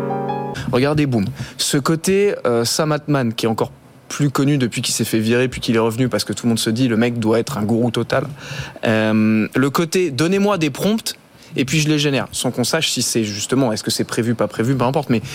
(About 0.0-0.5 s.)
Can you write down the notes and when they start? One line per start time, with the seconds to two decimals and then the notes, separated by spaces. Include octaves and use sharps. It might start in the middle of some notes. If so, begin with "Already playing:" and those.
Already playing: C#3 G3 A#3
0.10 G5
0.29 G#5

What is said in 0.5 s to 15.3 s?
regardez, boum. Ce côté euh, Sam Altman, qui est encore plus connu depuis qu'il s'est fait virer puis qu'il est revenu parce que tout le monde se dit le mec doit être un gourou total. Euh, le côté donnez-moi des prompts et puis je les génère. Sans qu'on sache si c'est justement est-ce que c'est prévu pas prévu peu importe mais